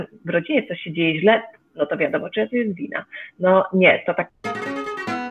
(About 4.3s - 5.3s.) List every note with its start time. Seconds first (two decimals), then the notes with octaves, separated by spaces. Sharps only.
4.44 A#3 G#4
4.55 B3 F#4
4.62 G#4
4.65 C#4 F#4
4.76 G#4
4.86 G#4
4.97 F#4
5.07 B3 E4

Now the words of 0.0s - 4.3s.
w rodzinie coś się dzieje źle, no to wiadomo, czy to jest wina. No nie, to tak